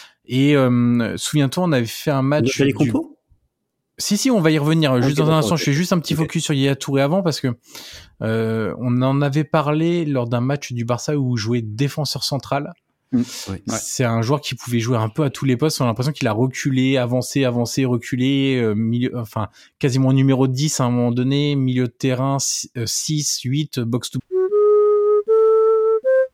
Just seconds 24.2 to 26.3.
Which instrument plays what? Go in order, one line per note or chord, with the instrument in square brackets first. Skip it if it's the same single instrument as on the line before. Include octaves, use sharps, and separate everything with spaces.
[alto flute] F#4
G#4
A4
C5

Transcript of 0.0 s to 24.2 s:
et euh, souviens-toi on avait fait un match les compos? Si si on va y revenir juste dans un instant. je fais juste un petit focus sur Yaya Touré avant parce que euh, on en avait parlé lors d'un match du Barça où jouait défenseur central. Mm. C'est un joueur qui pouvait jouer un peu à tous les postes. On a l'impression qu'il a reculé, avancé, avancé, reculé, euh, milieu, enfin quasiment numéro 10 à un moment donné, milieu de terrain 6, 8, euh, box to